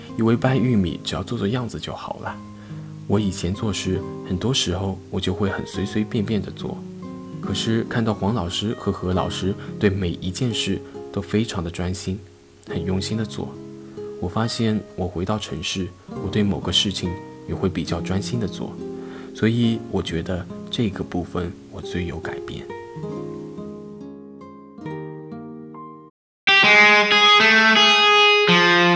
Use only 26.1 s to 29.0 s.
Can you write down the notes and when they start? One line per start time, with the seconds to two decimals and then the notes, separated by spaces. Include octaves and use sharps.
26.49 G4
26.64 G#3
27.12 G#4
27.40 A3
27.77 G#4
28.49 F3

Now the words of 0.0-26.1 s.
以为掰玉米只要做做样子就好了。我以前做事，很多时候我就会很随随便便地做。”可是看到黄老师和何老师对每一件事都非常的专心，很用心的做，我发现我回到城市，我对某个事情也会比较专心的做，所以我觉得这个部分我最有改变。